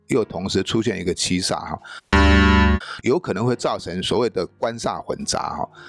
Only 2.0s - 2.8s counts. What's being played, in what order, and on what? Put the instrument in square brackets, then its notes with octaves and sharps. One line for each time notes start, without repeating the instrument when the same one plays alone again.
[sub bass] D2 [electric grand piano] G2